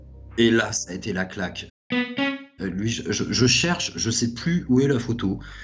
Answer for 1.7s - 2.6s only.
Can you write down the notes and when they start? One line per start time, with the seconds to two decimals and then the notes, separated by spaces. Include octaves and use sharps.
1.92 B3
2.18 C#4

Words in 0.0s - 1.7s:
Et là, ça a été la claque.